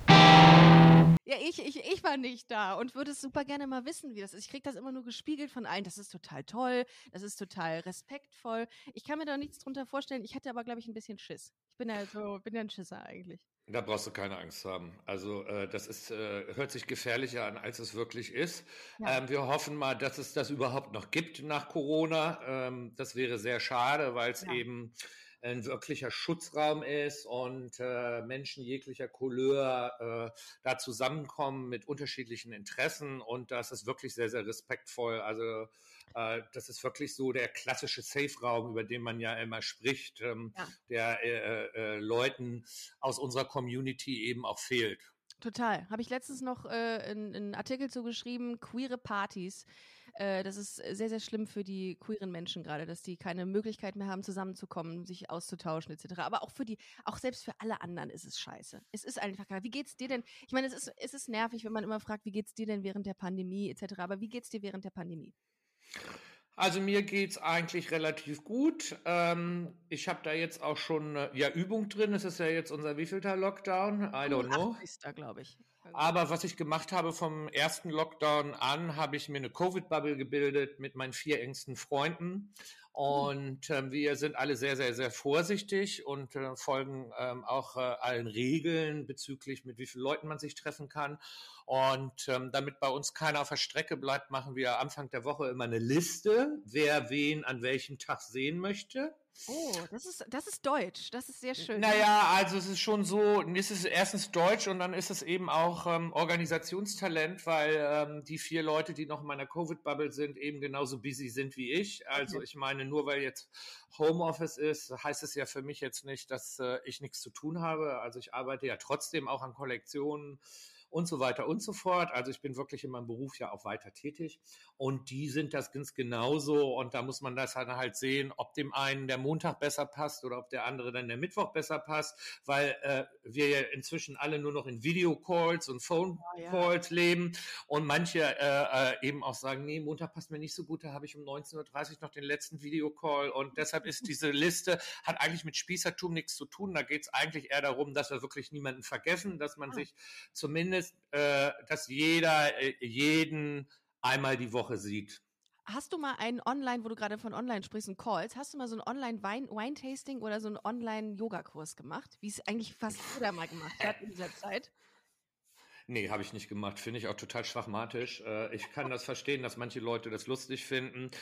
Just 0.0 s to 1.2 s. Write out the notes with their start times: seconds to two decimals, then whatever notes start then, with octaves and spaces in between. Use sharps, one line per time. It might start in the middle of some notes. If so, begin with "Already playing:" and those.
0.09 E2 G4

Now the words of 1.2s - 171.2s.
Ja, ich, ich, ich war nicht da und würde es super gerne mal wissen, wie das ist. Ich kriege das immer nur gespiegelt von allen. Das ist total toll, das ist total respektvoll. Ich kann mir da nichts drunter vorstellen. Ich hatte aber, glaube ich, ein bisschen Schiss. Ich bin ja so, bin ja ein Schisser eigentlich. Da brauchst du keine Angst haben. Also äh, das ist, äh, hört sich gefährlicher an, als es wirklich ist. Ja. Ähm, wir hoffen mal, dass es das überhaupt noch gibt nach Corona. Ähm, das wäre sehr schade, weil es ja. eben ein wirklicher Schutzraum ist und äh, Menschen jeglicher Couleur äh, da zusammenkommen mit unterschiedlichen Interessen und das ist wirklich sehr, sehr respektvoll. Also äh, das ist wirklich so der klassische Safe-Raum, über den man ja immer spricht, ähm, ja. der äh, äh, Leuten aus unserer Community eben auch fehlt. Total. Habe ich letztens noch äh, einen Artikel zugeschrieben, queere Partys. Äh, das ist sehr, sehr schlimm für die queeren Menschen gerade, dass die keine Möglichkeit mehr haben, zusammenzukommen, sich auszutauschen etc. Aber auch für die, auch selbst für alle anderen ist es scheiße. Es ist einfach klar. Wie geht's dir denn? Ich meine, es ist, es ist nervig, wenn man immer fragt, wie geht's dir denn während der Pandemie etc. Aber wie geht's dir während der Pandemie? Also mir geht's eigentlich relativ gut. Ähm, ich habe da jetzt auch schon äh, ja Übung drin. Es ist ja jetzt unser wievielter Lockdown? I don't know. Ist da, glaube ich. Aber was ich gemacht habe vom ersten Lockdown an, habe ich mir eine Covid-Bubble gebildet mit meinen vier engsten Freunden. Und äh, wir sind alle sehr, sehr, sehr vorsichtig und äh, folgen ähm, auch äh, allen Regeln bezüglich, mit wie vielen Leuten man sich treffen kann. Und ähm, damit bei uns keiner auf der Strecke bleibt, machen wir Anfang der Woche immer eine Liste, wer wen an welchem Tag sehen möchte. Oh, das ist, das ist deutsch. Das ist sehr schön. Naja, also es ist schon so, es ist erstens deutsch und dann ist es eben auch ähm, Organisationstalent, weil ähm, die vier Leute, die noch in meiner Covid-Bubble sind, eben genauso busy sind wie ich. Also okay. ich meine, nur weil jetzt Homeoffice ist, heißt es ja für mich jetzt nicht, dass äh, ich nichts zu tun habe. Also ich arbeite ja trotzdem auch an Kollektionen und so weiter und so fort. Also ich bin wirklich in meinem Beruf ja auch weiter tätig. Und die sind das ganz genauso. Und da muss man das halt, halt sehen, ob dem einen der Montag besser passt oder ob der andere dann der Mittwoch besser passt, weil äh, wir ja inzwischen alle nur noch in Videocalls und Phone-Calls oh, ja. leben. Und manche äh, äh, eben auch sagen, nee, Montag passt mir nicht so gut, da habe ich um 19.30 Uhr noch den letzten Videocall. Und deshalb ist diese Liste, hat eigentlich mit Spießertum nichts zu tun, da geht es eigentlich eher darum, dass wir wirklich niemanden vergessen, dass man ah. sich zumindest ist, äh, dass jeder äh, jeden einmal die Woche sieht. Hast du mal einen Online, wo du gerade von Online sprichst und Calls, hast du mal so ein Online-Wine-Tasting oder so einen Online-Yoga-Kurs gemacht, wie es eigentlich fast jeder mal gemacht hat in dieser Zeit? Nee, habe ich nicht gemacht. Finde ich auch total schwachmatisch. Äh, ich kann das verstehen, dass manche Leute das lustig finden.